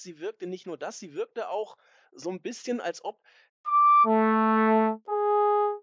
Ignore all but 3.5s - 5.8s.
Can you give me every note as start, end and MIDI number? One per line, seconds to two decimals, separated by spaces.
3.67 4.05 86
4.06 4.92 57
5.10 5.74 68